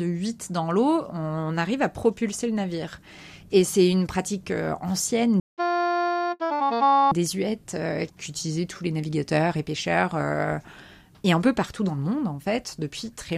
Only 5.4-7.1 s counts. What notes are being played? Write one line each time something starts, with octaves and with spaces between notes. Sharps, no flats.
F4
E4
D4
C#4
A#3
C#4